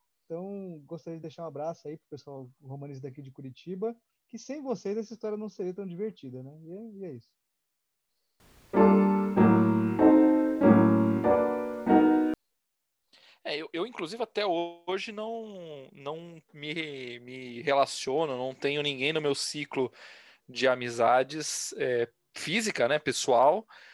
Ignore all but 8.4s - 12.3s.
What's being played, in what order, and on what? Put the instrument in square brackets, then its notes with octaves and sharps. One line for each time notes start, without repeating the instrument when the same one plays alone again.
[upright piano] G3 A#3 D4 F4 A4
A2 F#3 A#3
C4 D#4 F#4 A4
A2 F#3 A#3 C#4
A#3 D4 F#4 B4 D5
B3 D#4 F#4 A#4